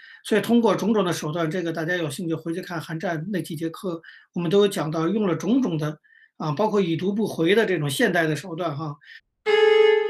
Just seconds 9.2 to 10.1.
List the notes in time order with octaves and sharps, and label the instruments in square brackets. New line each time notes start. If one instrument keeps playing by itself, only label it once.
[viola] G#4 [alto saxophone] A4